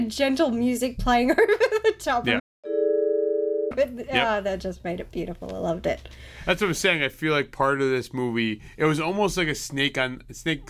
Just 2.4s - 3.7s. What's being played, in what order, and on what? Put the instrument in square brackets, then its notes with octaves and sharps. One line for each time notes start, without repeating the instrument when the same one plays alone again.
[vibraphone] E4 G#4 A4 D5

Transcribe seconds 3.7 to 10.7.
of it. Yep. Ah, that just made it beautiful. I loved it. That's what I'm saying. I feel like part of this movie, it was almost like a snake on snake